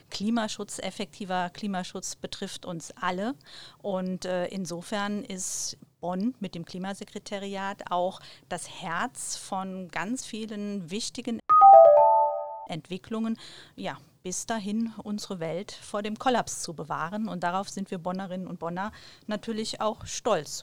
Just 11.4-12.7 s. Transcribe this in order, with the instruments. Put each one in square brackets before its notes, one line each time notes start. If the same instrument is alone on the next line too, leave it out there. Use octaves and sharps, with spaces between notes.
[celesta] D#6
G5
E5
D5
A5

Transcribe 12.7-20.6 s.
Entwicklungen, ja, bis dahin unsere Welt vor dem Kollaps zu bewahren. Und darauf sind wir Bonnerinnen und Bonner natürlich auch stolz.